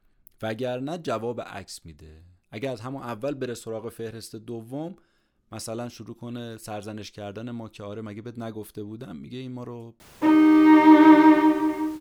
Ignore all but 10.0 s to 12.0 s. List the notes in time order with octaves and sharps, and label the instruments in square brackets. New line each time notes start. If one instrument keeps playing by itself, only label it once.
[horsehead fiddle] D#4 G4